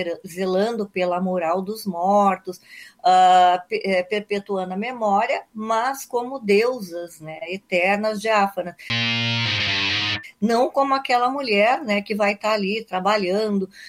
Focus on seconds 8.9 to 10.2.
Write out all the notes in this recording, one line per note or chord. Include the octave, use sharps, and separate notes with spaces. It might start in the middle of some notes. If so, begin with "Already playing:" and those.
Already playing: A#2
G#2
G#2
G2
G#2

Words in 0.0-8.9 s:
zelando pela moral dos mortos, uh, perpetuando a memória, mas como deusas né, eternas, diáfanas,